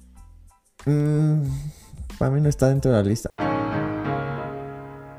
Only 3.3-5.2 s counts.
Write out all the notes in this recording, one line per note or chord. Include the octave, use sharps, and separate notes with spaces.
A#1 G#2 D#3 C#4
G#1 G#2 D#3
C#2 C#3 A#3 C#4
C#3 G#3